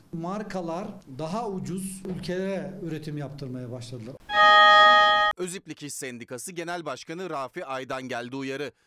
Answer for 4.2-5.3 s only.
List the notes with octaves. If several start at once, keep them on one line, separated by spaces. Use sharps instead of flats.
D#5 G#5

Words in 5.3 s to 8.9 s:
Öziplik İş Sendikası Genel Başkanı Rafi Ay'dan geldi uyarı.